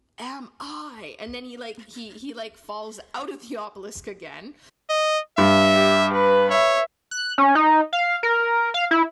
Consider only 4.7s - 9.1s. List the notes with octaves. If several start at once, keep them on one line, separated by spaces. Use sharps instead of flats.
D#5
G2 E5
G4
B4 B5
C#5 E5
F#6
C#4
D#4
F5
A#4
F5
E4